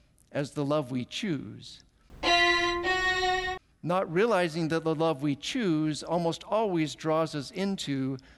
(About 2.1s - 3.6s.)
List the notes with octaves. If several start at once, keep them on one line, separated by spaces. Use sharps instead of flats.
F4 B6
F#4 A#6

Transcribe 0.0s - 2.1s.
as the love we choose